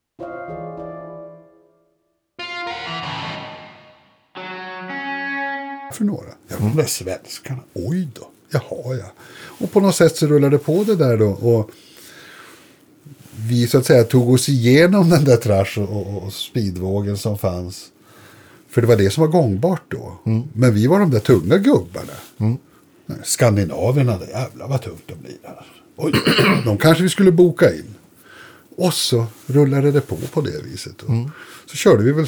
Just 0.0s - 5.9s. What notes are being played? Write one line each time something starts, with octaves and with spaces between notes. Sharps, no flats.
E4 F4 C5 C#5 D#5 F5
E3 G#4 D5
E4 D5
F4
A#4 F#5
E3
A2 C#3
G2 D#5
F#3
C#4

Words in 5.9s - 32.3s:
för några? Ja, de där svenskarna, oj då, jaha ja. Och på något sätt så rullar det på det där då. Och vi så att säga tog oss igenom den där trash och, och, och speedvågen som fanns. För det var det som var gångbart då. Men vi var de där tunga gubbarna. Nej, Skandinavierna, jävlar vad tungt de blir. Här. Oj, de kanske vi skulle boka in. Och så rullade det på på det viset. Då. Så körde vi väl